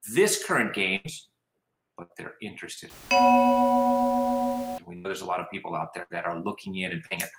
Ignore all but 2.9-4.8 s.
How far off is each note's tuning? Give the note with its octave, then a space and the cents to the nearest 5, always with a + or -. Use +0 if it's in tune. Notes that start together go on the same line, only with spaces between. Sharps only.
B3 -15 C#5 +0 F#5 +0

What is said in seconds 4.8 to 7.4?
And we know there's a lot of people out there that are looking in and paying